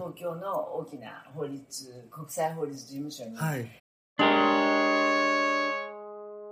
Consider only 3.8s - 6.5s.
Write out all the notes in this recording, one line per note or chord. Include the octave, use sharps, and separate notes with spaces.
G#3 D4 G4 A#4 C#5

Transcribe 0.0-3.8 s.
東京の大きな法律国際法律事務所に、はい。